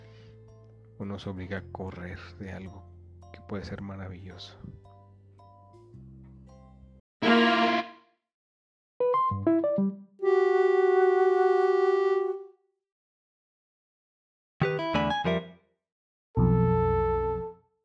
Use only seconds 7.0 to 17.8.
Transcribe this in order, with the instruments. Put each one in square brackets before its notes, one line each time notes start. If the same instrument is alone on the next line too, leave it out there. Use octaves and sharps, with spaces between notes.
[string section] A#3 [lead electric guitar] E4 F4
[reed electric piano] B4
C6
G2
E4
D5
G3
[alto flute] F#4 [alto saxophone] G4
[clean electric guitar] D#3 G4 B4
E4
E2 D3 A3 D5 G#5 B5
G#5
F2 F3 G3 A#4 E5
[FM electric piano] B1 F2 [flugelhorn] A4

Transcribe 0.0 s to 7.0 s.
O nos obliga a correr de algo que puede ser maravilloso.